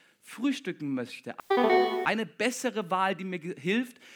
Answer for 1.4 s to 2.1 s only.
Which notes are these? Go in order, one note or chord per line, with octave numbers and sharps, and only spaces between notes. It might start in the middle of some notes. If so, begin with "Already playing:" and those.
G4
B3
A3
F#4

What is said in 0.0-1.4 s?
frühstücken möchte.